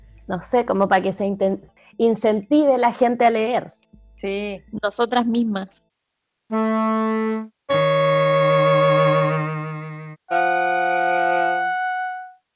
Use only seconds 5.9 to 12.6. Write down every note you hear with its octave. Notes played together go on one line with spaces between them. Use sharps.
A3
D#3 C#5
F3 F#5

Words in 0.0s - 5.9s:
no sé, como para que se incentive la gente a leer. Sí, Nosotras mismas.